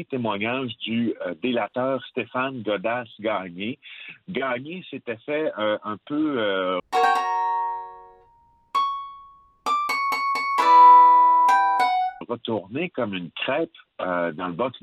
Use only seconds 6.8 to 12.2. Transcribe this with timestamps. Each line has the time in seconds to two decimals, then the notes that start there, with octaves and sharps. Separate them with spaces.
6.93 F#4 A#4 C#5 A#5
7.03 G5
7.15 A#5
8.75 C#6
9.66 D6
9.89 C#6
10.12 C#6
10.35 C#6
10.58 E4 B4 D5 B5
11.48 G5
11.80 F#5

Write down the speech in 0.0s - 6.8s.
témoignage du euh, délateur Stéphane Godas-Gagné. Gagné s'était fait euh, un peu euh,